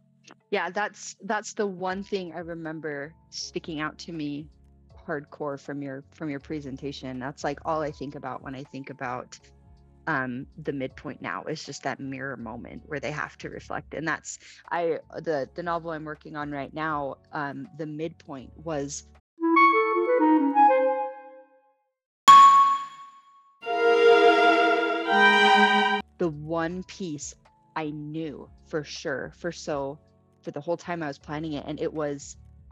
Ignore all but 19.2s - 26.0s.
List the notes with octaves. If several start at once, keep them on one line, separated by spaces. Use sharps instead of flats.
E4
C#6
A4
F4
B4
D#4
C#4
G#5
C5
C#6
E4 G#4 A#4 F5
G#3 G5 A#5 B5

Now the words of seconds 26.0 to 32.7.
the one piece i knew for sure for so for the whole time i was planning it. And it was